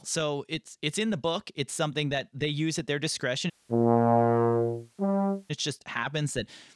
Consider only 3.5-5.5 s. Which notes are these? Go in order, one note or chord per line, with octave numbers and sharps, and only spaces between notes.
A#2
G3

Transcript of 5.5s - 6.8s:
It just happens that